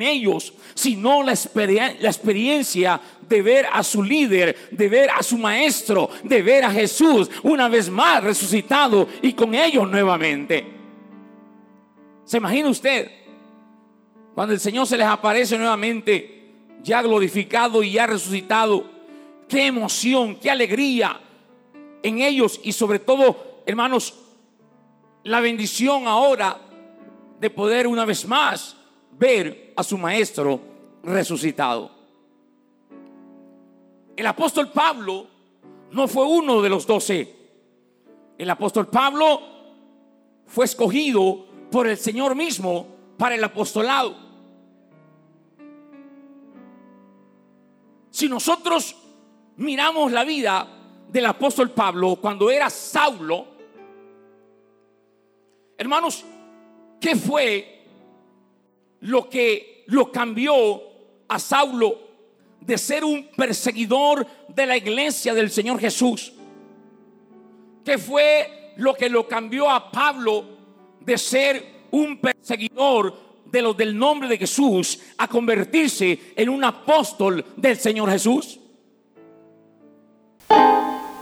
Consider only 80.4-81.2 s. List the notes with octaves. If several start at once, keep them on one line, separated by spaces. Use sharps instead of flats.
C4 D#4 G#4 A4